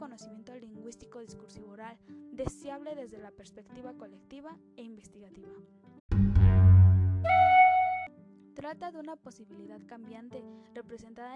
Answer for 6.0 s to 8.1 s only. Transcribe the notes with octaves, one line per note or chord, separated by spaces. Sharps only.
G2
F#2
E5
F#5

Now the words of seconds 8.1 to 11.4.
Trata de una posibilidad cambiante representada